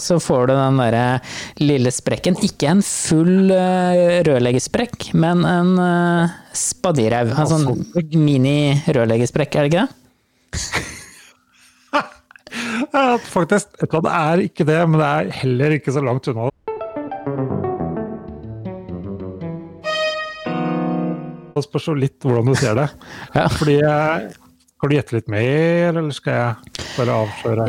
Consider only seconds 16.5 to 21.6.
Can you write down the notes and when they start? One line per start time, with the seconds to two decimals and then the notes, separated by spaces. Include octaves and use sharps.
16.68 A4
16.81 E5
16.96 D4
17.11 G5
17.26 C#3
17.38 C3
17.50 G1
17.64 F#4
17.80 E2
17.97 A3
18.28 D2
18.43 A2
18.65 F#3
18.88 F2
19.04 G2
19.20 F#2
19.41 E3
19.86 D#5
20.46 D#3 F3 B3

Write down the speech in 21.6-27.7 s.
Det spørs jo litt hvordan du ser det. Fordi eh, Skal du gjette litt mer, eller skal jeg bare avsløre?